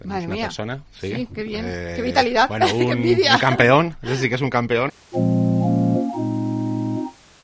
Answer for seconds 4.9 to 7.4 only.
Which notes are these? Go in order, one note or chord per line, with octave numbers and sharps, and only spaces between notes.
A#2 F3 G#3 C4
A#3 C#4
A#2 G#3 C4 D#4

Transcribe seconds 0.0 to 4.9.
Tenemos Madre una mía. persona, sí. Sí, qué bien, Eh, qué vitalidad, Bueno, un, campeón, ese sí que es un campeón.